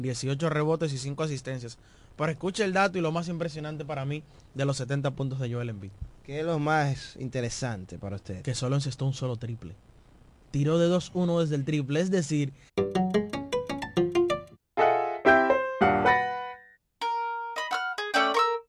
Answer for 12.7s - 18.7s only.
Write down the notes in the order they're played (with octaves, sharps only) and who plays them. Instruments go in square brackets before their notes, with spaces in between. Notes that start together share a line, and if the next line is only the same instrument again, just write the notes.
[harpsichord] G2
F#3
G#3
C#4
B4
C#4
A5
F3
F4
D5
[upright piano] F4 G#4 A4 D#5 E5 F#5
C4 E4 G4 E5 G5 G6
C5
D#1 G2 G4 F5 F#5
B4 F#5 B5 A6 A#6
[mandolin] A#4
D#5 B5
F#5 E6 F6
G#4
A3 C#4 D5 G5
A#4 C#6 E6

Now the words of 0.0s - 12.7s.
18 rebotes y 5 asistencias. Pero escuche el dato y lo más impresionante para mí de los 70 puntos de Joel Embiid. ¿Qué es lo más interesante para usted? Que solo encestó un solo triple. Tiró de 2-1 desde el triple. Es decir,